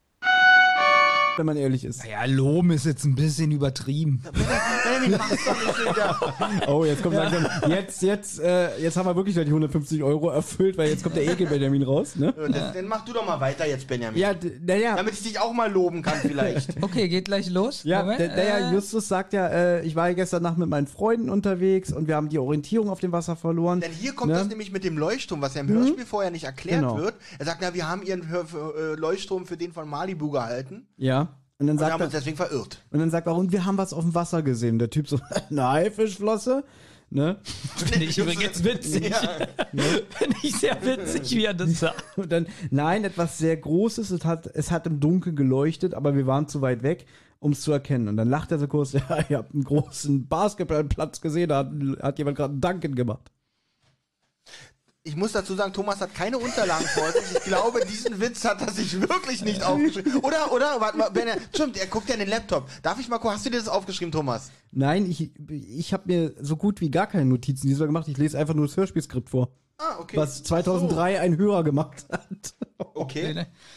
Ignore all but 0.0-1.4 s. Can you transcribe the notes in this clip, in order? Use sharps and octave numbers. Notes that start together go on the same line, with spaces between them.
F#5
D5 C#6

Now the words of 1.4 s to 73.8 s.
wenn man ehrlich ist. Ja, Lohm ist jetzt ein bisschen übertrieben. Benjamin, mach's doch nicht wieder. Oh, jetzt kommt langsam, jetzt, jetzt, äh, jetzt haben wir wirklich die 150 Euro erfüllt, weil jetzt kommt der Ekel Benjamin raus, ne? Das, dann mach du doch mal weiter jetzt, Benjamin. Ja, d- naja, Damit ich dich auch mal loben kann vielleicht. Okay, geht gleich los. Ja, der äh, Justus sagt ja, äh, ich war ja gestern Nacht mit meinen Freunden unterwegs und wir haben die Orientierung auf dem Wasser verloren. Denn hier kommt Ne? das nämlich mit dem Leuchtturm, was ja im Hörspiel vorher nicht erklärt Genau. wird. Er sagt, na, wir haben ihren Hör äh, Leuchtturm für den von Malibu gehalten Ja. Und dann und sagt haben er, uns deswegen verirrt. und dann sagt er, und wir haben was auf dem Wasser gesehen. Der Typ so, eine Haifischflosse, ne? Finde ich übrigens witzig. Finde ich sehr witzig, wie er das sagt. Und dann, nein, etwas sehr Großes, es hat, es hat im Dunkeln geleuchtet, aber wir waren zu weit weg, um es zu erkennen. Und dann lacht er so kurz, ja, ihr habt einen großen Basketballplatz gesehen, da hat, hat jemand gerade einen Duncan gemacht. Ich muss dazu sagen, Thomas hat keine Unterlagen vor sich. Ich glaube, diesen Witz hat er sich wirklich nicht aufgeschrieben. Oder, oder? Warte mal, wenn er, stimmt, er guckt ja in den Laptop. Darf ich mal gucken, hast du dir das aufgeschrieben, Thomas? Nein, ich, ich habe mir so gut wie gar keine Notizen diesmal gemacht. Ich lese einfach nur das Hörspielskript vor. Ah, okay. Was 2003 ein Hörer gemacht hat. Okay.